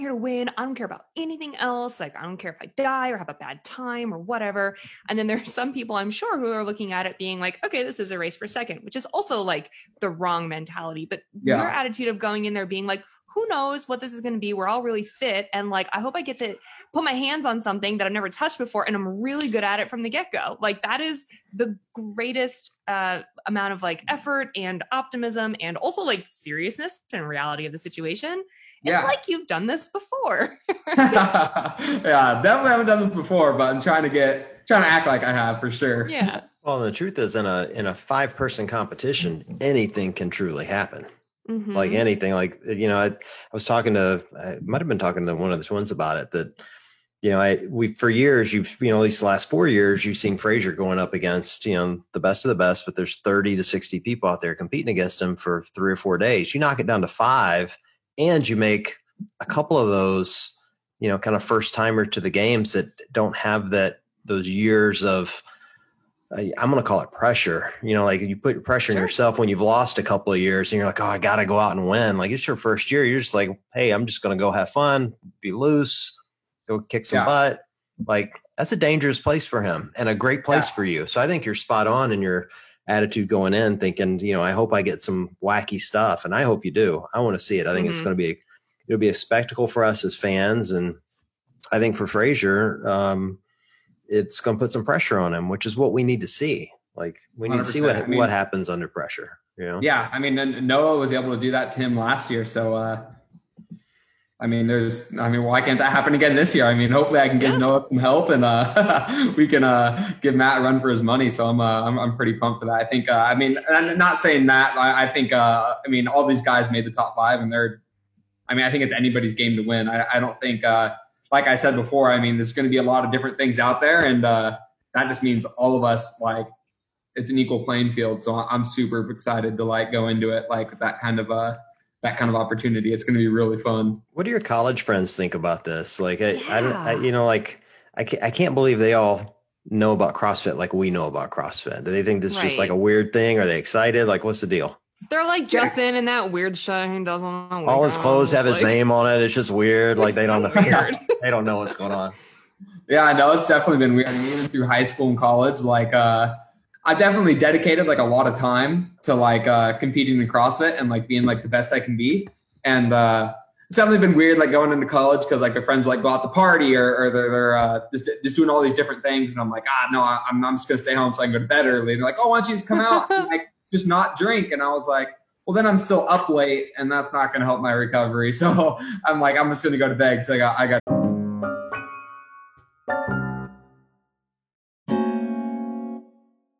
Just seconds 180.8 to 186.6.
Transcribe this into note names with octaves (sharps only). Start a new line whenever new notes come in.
G2 D#3 C4 C#5 D#5
G#2
D5 D#6 F6
C#6 F#6 C#7 D#7
C#5 D5 F#5 A5 F6 A6
C2 F6
A3 A#3 C#4 F#4 C5 G#5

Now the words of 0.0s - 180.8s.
here to win. I don't care about anything else. Like i don't care if i die or have a bad time or whatever. And then there's some people i'm sure who are looking at it being like okay this is a race for second which is also like the wrong mentality. But yeah. your attitude of going in there being like who knows what this is going to be? We're all really fit. And like, I hope I get to put my hands on something that I've never touched before and I'm really good at it from the get go. Like that is the greatest uh, amount of like effort and optimism and also like seriousness and reality of the situation. Yeah. It's like you've done this before. yeah, definitely haven't done this before, but I'm trying to get, trying to act like I have for sure. Yeah. Well, the truth is in a, in a five person competition, anything can truly happen. Mm-hmm. Like anything, like you know, I, I was talking to, I might have been talking to one of the twins about it. That you know, I we for years, you've you know, at least the last four years, you've seen Fraser going up against you know the best of the best, but there's thirty to sixty people out there competing against him for three or four days. You knock it down to five, and you make a couple of those, you know, kind of first timer to the games that don't have that those years of I'm going to call it pressure. You know, like you put pressure sure. on yourself when you've lost a couple of years and you're like, oh, I got to go out and win. Like it's your first year. You're just like, hey, I'm just going to go have fun, be loose, go kick some yeah. butt. Like that's a dangerous place for him and a great place yeah. for you. So I think you're spot on in your attitude going in, thinking, you know, I hope I get some wacky stuff, and I hope you do. I want to see it. I think mm-hmm. it's going to be it'll be a spectacle for us as fans, and I think for Fraser. Um, it's going to put some pressure on him, which is what we need to see. Like we need to see what I mean, what happens under pressure. You know? Yeah, I mean, Noah was able to do that to him last year, so uh, I mean, there's, I mean, why can't that happen again this year? I mean, hopefully I can give yeah. Noah some help and uh, we can uh, give Matt a run for his money. So I'm, uh, I'm, I'm pretty pumped for that. I think, uh, I mean, I'm not saying that. I, I think, uh, I mean, all these guys made the top five and they're, I mean, I think it's anybody's game to win. I, I don't think, uh, like I said before, I mean, there's going to be a lot of different things out there, and uh, that just means all of us like it's an equal playing field. So I'm super excited to like go into it like that kind of uh that kind of opportunity. It's going to be really fun. What do your college friends think about this? Like, I, yeah. I don't, I, you know, like I can't, I can't believe they all know about CrossFit like we know about CrossFit. Do they think this is right. just like a weird thing? Are they excited? Like, what's the deal? They're like Justin and that weird shine doesn't know. All his clothes have his name on it. It's just weird. Like they don't know. they don't know what's going on. Yeah, I know it's definitely been weird. I mean, even through high school and college, like uh, I definitely dedicated like a lot of time to like uh, competing in CrossFit and like being like the best I can be. And uh, it's definitely been weird like going into college because like my friends like go out to party or, or they're, they're uh, just, just doing all these different things. And I'm like, ah, no, I'm, I'm just going to stay home so I can go to bed early. And they're like, oh, why don't you just come out? And, like, just not drink. And I was like, well, then I'm still up late and that's not going to help my recovery. So I'm like, I'm just going to go to bed because I got, I got